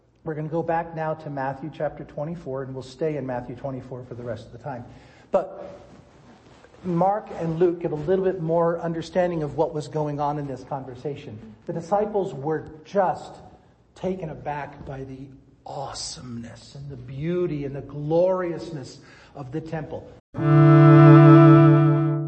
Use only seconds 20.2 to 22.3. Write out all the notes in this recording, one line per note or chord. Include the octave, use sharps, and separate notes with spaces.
D3 E4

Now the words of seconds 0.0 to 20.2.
we're going to go back now to Matthew chapter 24, and we'll stay in Matthew 24 for the rest of the time. But Mark and Luke give a little bit more understanding of what was going on in this conversation. The disciples were just taken aback by the awesomeness and the beauty and the gloriousness of the temple.